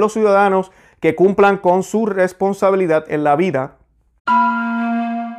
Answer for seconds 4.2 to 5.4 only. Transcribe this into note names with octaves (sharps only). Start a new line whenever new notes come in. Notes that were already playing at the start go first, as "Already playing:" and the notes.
A#3 B5 F6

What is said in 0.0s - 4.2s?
los ciudadanos que cumplan con su responsabilidad en la vida